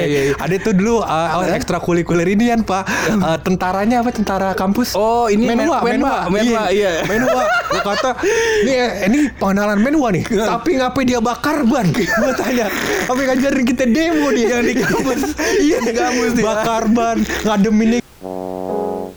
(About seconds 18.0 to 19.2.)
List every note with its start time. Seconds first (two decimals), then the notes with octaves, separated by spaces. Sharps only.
18.23 F#2
18.69 G#3 G#4 B4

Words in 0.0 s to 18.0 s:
iya. Ada tuh dulu uh, ekstrakurikuler ini kan Pak, uh, tentaranya apa tentara kampus? Oh, ini menwa, men- menwa, menwa, iya. Menwa. Gua kata, ini ini pengenalan menwa nih. Tapi ngapain dia bakar ban? Gua tanya, tapi ngajarin kita demo dia yang di kampus. Iya, Di kampus dia. bakar ban, ngademinnya